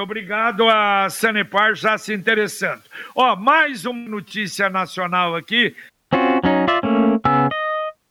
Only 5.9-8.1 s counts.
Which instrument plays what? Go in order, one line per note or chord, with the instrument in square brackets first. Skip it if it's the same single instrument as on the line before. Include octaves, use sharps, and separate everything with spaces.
[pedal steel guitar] C4 C#4 F4 F#4
F#3 C#4 D#4
F4 D5 E5
A3 A#3 C#4
C#3 B3 G#5 E6
D#5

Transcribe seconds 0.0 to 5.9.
Obrigado a Sanepar já se interessando. Ó, mais uma notícia nacional aqui.